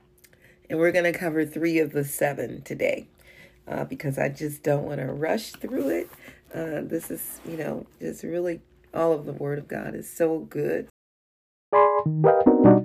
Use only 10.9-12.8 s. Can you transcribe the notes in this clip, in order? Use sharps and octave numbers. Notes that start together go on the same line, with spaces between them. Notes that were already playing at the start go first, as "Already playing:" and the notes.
G#4 D5 G#5 B5 C6
D#3
G4 A#4 B4 D#5 F5 G5
B3 C4 D4 D#4 F#4 A#4
B2 G3 D4 D#4 F#4 D5